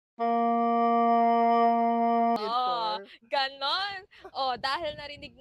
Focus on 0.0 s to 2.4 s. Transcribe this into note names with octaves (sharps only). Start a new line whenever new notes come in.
A#3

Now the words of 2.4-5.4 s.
For. Ganon. Oh, dahil narinig